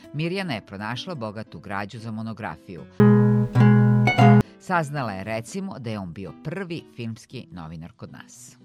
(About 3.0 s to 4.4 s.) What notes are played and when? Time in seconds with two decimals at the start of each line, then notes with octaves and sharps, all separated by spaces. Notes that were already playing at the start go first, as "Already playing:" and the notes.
Already playing: B2 G#3
3.55 B2
3.60 G#3
4.07 F#5
4.18 B2 G#3 F5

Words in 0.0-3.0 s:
Mirjana je pronašla bogatu građu za monografiju.